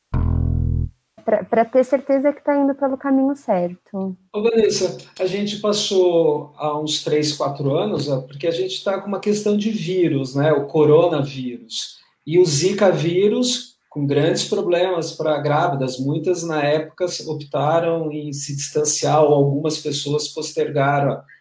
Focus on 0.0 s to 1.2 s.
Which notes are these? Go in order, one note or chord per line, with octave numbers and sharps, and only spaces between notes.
E1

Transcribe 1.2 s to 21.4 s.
Para ter certeza que está indo pelo caminho certo. Ô, Vanessa, a gente passou há uns três, quatro anos, porque a gente está com uma questão de vírus, né? O coronavírus. E o Zika vírus, com grandes problemas para grávidas. Muitas, na época, optaram em se distanciar, ou algumas pessoas postergaram